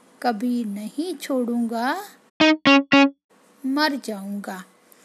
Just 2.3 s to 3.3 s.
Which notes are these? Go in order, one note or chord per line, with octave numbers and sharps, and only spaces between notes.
D#4
C#4
C#4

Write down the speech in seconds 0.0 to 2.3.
कभी नहीं छोड़ूँगा,